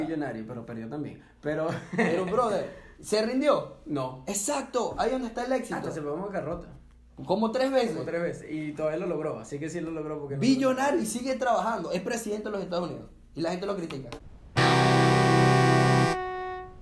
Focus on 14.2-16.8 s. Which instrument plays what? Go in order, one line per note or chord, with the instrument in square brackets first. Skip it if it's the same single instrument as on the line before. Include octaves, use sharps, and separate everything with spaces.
[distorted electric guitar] C2 [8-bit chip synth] E3 G4 [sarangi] F#4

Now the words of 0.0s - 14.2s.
millonario, pero perdió también. Pero, Pero, brother, ¿se rindió? no. Exacto, ahí donde está el éxito. Hasta se fue a bancarrota. Como tres veces. Como tres veces. Y todavía lo logró. Así que sí lo logró porque... no- Billonario y sigue trabajando. Es presidente de los Estados Unidos. Y la gente lo critica.